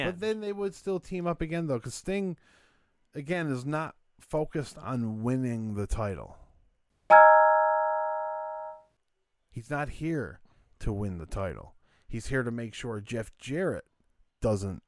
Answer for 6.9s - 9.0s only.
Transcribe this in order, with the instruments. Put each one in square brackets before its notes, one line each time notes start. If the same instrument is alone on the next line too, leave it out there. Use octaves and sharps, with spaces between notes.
[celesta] D#5 G#5 A#5 E6 F6 G#6